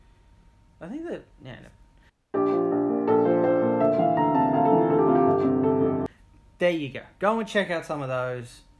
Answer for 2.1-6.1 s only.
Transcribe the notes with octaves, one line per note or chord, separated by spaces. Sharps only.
A#1 G4
F3
A#1
A#2
A#1 A4
F3 C5
A#1 C5
A#2
D2 E5
E3 F5
D2 A#5
C3 A5
D2 F5
A4
E3
F4
D2 A4
G4
C3 F4
G4
G1
C3
G1 A4
F2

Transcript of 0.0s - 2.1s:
I think that yeah.